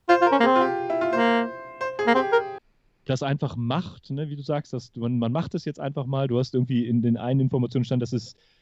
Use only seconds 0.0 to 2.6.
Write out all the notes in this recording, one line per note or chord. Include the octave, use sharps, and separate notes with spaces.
F4 C5
F4
A#4
C#4
A#3
C4 G#4
F4
G4
E4
F4
A#3 C5
C5
G#4
A#3
C4 G4
A#4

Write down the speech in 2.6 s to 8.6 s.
das einfach macht, ne? wie du sagst, dass man, man macht es jetzt einfach mal. Du hast irgendwie in den einen Informationen stand, dass es